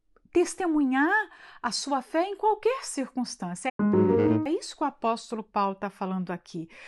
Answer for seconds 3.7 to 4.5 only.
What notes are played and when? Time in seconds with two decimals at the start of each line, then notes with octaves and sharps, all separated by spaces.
3.79 G#3
3.93 G#2 F#3
4.05 G2
4.09 A#3
4.16 G#2
4.24 A2 D#4